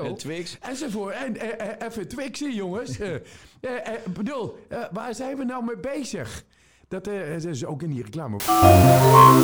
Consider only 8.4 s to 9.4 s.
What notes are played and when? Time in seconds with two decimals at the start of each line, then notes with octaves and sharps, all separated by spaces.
8.48 E4 F#5 D6
8.62 F#2 F4 D#5 F5
8.83 C3
9.00 A4 A#5
9.14 C6 C#6
9.27 E4